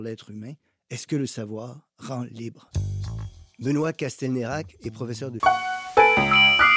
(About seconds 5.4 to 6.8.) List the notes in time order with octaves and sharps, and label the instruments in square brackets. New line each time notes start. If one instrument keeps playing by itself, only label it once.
[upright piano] F#5 C#6
[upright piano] A4 B4 G#5 [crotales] E6 D7
[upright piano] C#2
[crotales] E6 D7 F#7
[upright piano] D6 F6 F#6 [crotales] D#6 B6 C7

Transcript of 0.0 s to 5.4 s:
l'être humain. Est-ce que le savoir rend libre? Benoît Castelnerac est professeur de